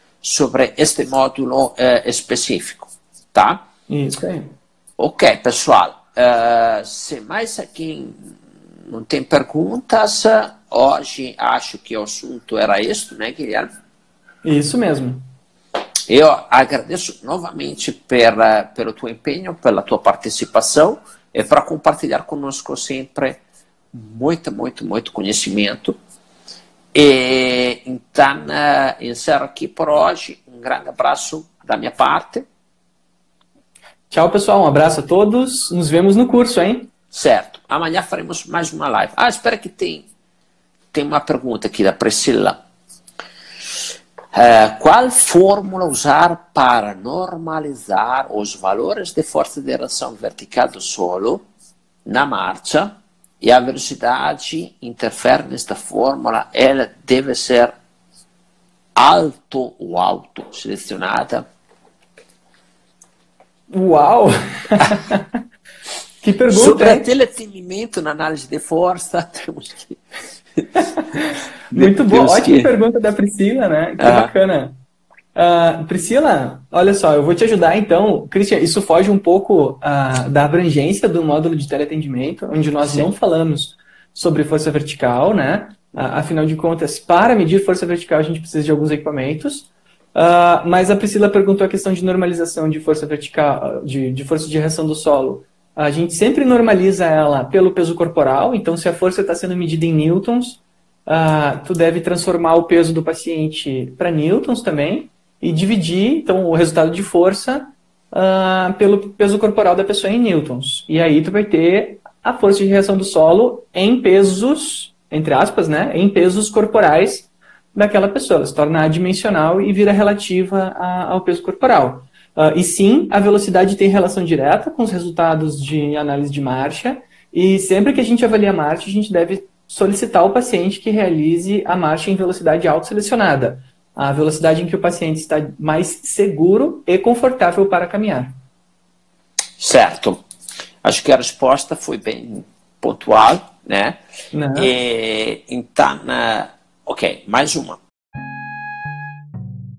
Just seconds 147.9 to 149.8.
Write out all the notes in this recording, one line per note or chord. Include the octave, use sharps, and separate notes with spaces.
C#3 A3 C4 G#5
D3
A2 C3 F#3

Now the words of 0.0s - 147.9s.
sobre este módulo uh, específico, tá? Isso aí. Ok, pessoal. Uh, se mais aqui não tem perguntas, hoje acho que o assunto era isso, né, Guilherme? Isso mesmo. Eu agradeço novamente pela, pelo teu empenho, pela tua participação e para compartilhar conosco sempre muito, muito, muito conhecimento. E, então, uh, encerro aqui por hoje. Um grande abraço da minha parte. Tchau, pessoal. Um abraço a todos. Nos vemos no curso, hein? Certo. Amanhã faremos mais uma live. Ah, espera que tem, tem uma pergunta aqui da Priscila. Uh, qual fórmula usar para normalizar os valores de força de reação vertical do solo na marcha e a velocidade interfere nesta fórmula? Ela deve ser alto ou alto selecionada Uau! que pergunta! Sobre hein? teleatendimento na análise de força, temos que. Muito bom, ótima que... pergunta da Priscila, né? Que ah. bacana. Uh, Priscila, olha só, eu vou te ajudar então. Cristian, isso foge um pouco uh, da abrangência do módulo de teleatendimento, onde nós Sim. não falamos sobre força vertical, né? Uh, afinal de contas, para medir força vertical, a gente precisa de alguns equipamentos. Mas a Priscila perguntou a questão de normalização de força vertical, de, de força de reação do solo. A gente sempre normaliza ela pelo peso corporal, então se a força está sendo medida em newtons, uh, tu deve transformar o peso do paciente para newtons também e dividir então o resultado de força uh, pelo peso corporal da pessoa em newtons. E aí tu vai ter a força de reação do solo em pesos, entre aspas, né, em pesos corporais daquela pessoa. Ela se torna adimensional e vira relativa a, ao peso corporal. Uh, e sim, a velocidade tem relação direta com os resultados de análise de marcha. E sempre que a gente avalia a marcha, a gente deve solicitar ao paciente que realize a marcha em velocidade autoselecionada, a velocidade em que o paciente está mais seguro e confortável para caminhar. Certo. Acho que a resposta foi bem pontual, né? E, então, Ok, mais uma.